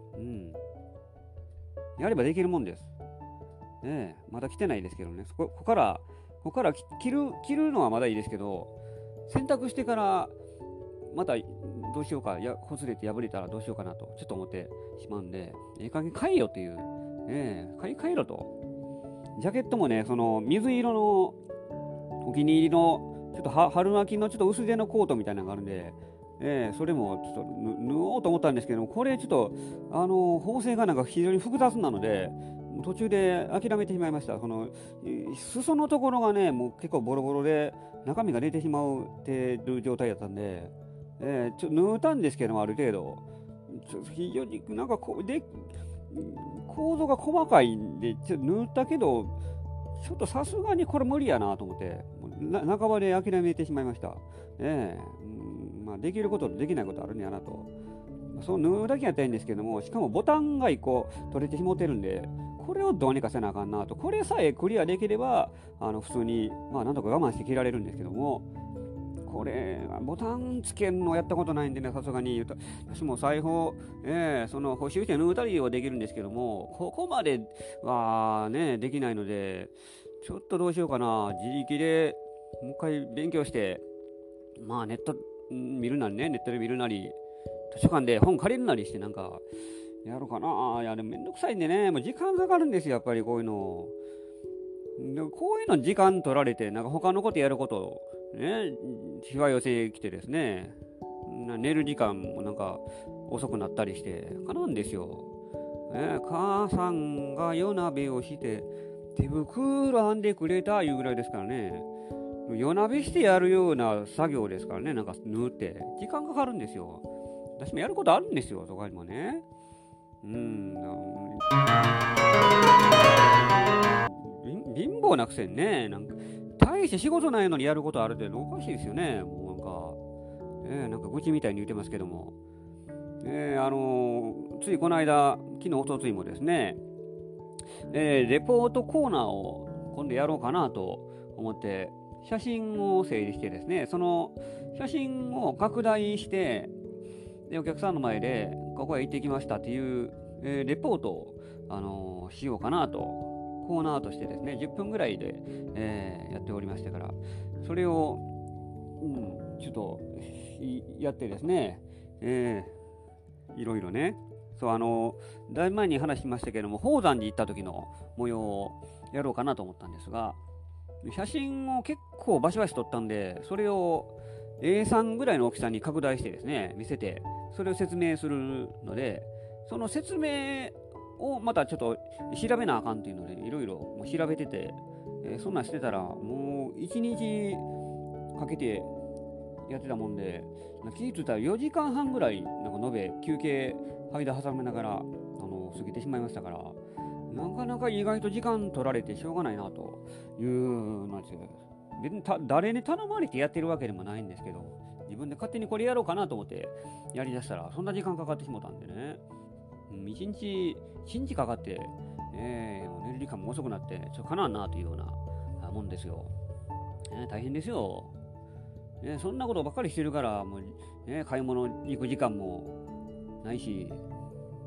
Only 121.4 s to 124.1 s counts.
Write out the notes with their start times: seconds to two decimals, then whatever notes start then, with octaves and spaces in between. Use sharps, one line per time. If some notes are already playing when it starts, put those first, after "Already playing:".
Already playing: D#5
121.51 C#3
121.67 A#2
121.83 A#2
122.01 A#2
122.17 A#2 C#5
122.33 G#3
122.42 B4
122.50 G#3
122.62 A#4
122.67 G#3 B4
122.79 A#2 B4
122.92 D#5
123.00 A#2 C#5
123.17 B2 B4
123.33 B2
123.50 G3
123.66 G#3
123.83 A#2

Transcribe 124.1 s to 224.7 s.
貧乏なくせにね、なんか、大して仕事ないのにやることあるっておかしいですよね、もう、えー、なんか愚痴みたいに言ってますけども。えー、あのー、ついこの間、昨日、おとついもですね、えー、レポートコーナーを今度やろうかなと思って、写真を整理してですね、その写真を拡大して、で、お客さんの前で、ここへ行ってきましたっていう、えー、レポートを、あのー、しようかなと、コーナーとしてですね、10分ぐらいで、えー、やっておりましたから、それを、うん、ちょっと、やってですね、えー、いろいろね、そう、あの、だいぶ前に話しましたけれども、宝山寺行った時の模様をやろうかなと思ったんですが、写真を結構バシバシ撮ったんで、それを A3 ぐらいの大きさに拡大してですね、見せて、それを説明するので、その説明をまたちょっと調べなあかんっていうのでいろいろ調べてて、えー、そんなんしてたらもう1日 かけてやってたもんで 気づいたら4時間半ぐらいなんか延べ休憩 間挟めながらあの過ぎてしまいましたからなかなか意外と時間取られてしょうがないなというなんですよ別に誰に頼まれてやってるわけでもないんですけど自分で勝手にこれやろうかなと思ってやりだしたらそんな時間かかってしもたんでね、うん、1日 1日かかって、えー、寝る時間も遅くなってちょっとかなわんなというようなもんですよ、ね、大変ですよ。ね、そんなことばっかりしてるから、もう、ね、買い物に行く時間もないし、